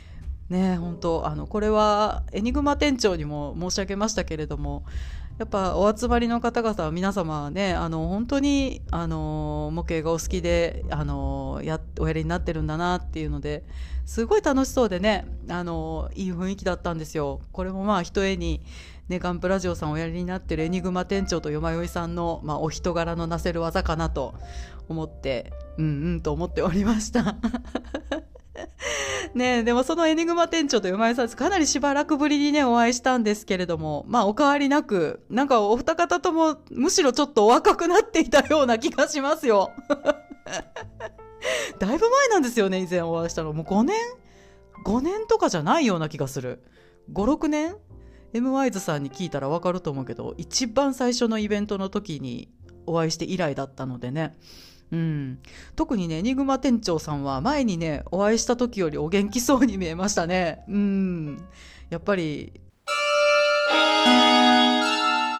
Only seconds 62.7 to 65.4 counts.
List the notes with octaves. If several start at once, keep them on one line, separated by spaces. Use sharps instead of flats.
D5 E6 F6
D#4 G#4
B3 F#5
A5 E6 F6